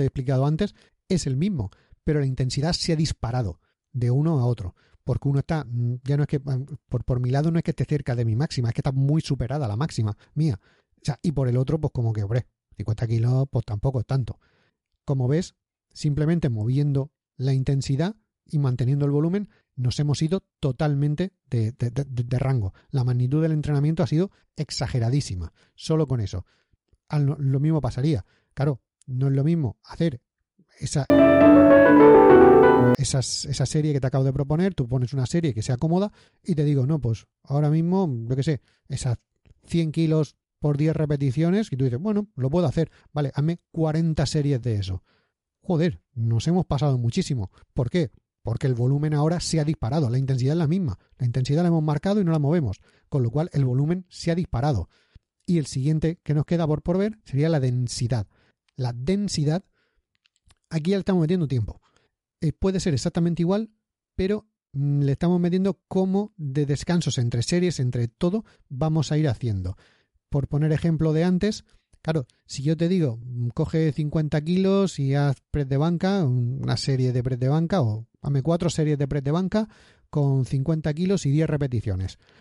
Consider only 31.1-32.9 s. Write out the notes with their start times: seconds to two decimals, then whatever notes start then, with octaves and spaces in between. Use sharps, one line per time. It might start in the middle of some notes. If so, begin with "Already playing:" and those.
Already playing: F#2 C#3 E3 D5
31.19 E5
31.41 G2 D3 E5
31.55 C#5
31.70 C#5
31.85 D3 B4
31.89 D2
31.96 B4
32.00 A4
32.14 G4
32.30 E2 C#3 E3 F#4
32.41 G4
32.52 A4
32.63 B4
32.78 B2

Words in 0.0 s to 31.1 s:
he explicado antes, es el mismo, pero la intensidad se ha disparado de uno a otro, porque uno está, mm, ya no es que, mm, por, por mi lado no es que esté cerca de mi máxima, es que está muy superada la máxima mía. Y por el otro, pues como que, hombre, 50 kilos, pues tampoco es tanto. Como ves, simplemente moviendo la intensidad y manteniendo el volumen, nos hemos ido totalmente de, rango. La magnitud del entrenamiento ha sido exageradísima, solo con eso. Lo mismo pasaría. Claro, no es lo mismo hacer esa,